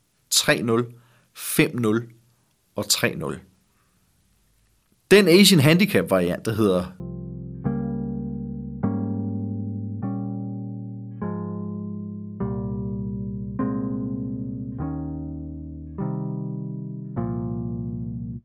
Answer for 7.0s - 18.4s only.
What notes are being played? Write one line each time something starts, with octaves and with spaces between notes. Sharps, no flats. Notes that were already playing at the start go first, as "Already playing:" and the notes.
Already playing: C2 C3 F3 C4
C#2 C#3 G3 A#3
G#2 G3 A#3 C#4
A#2 G3 C#4
G#2 F3 G#3
C2 A#2 G3
C2 A#2 G#3 C4
D#2 D#3 G#3 C#4
C3 D#3 G3
C2 A#2 F3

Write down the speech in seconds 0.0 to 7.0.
3-0, 5-0 og 3-0. Den Asian Handicap variant, der hedder